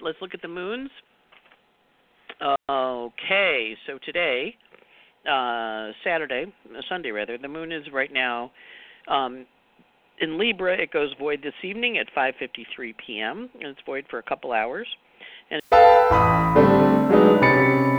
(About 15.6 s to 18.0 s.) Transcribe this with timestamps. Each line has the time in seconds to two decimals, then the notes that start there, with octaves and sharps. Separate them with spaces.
15.72 A4 B4 F5 G5 A5 E6
16.10 A1 B5 D#6
16.55 D3 G3 A3 C4 D4
17.10 F#3 G#3 D4 D#4 B4
17.42 C3 C#4 B5 A6 C#7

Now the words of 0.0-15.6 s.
let's look at the moons. Okay, so today, uh, Saturday, uh, Sunday rather, the moon is right now um, in Libra. It goes void this evening at 5:53 p.m. and it's void for a couple hours, and